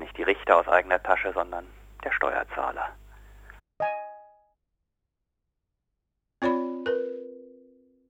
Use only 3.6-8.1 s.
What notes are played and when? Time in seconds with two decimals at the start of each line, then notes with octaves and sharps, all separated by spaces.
3.80 D#5 G#5
6.42 C4 F4 C#5 D5 B5
6.86 A#4 B4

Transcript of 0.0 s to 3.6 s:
nicht die Richter aus eigener Tasche, sondern der Steuerzahler.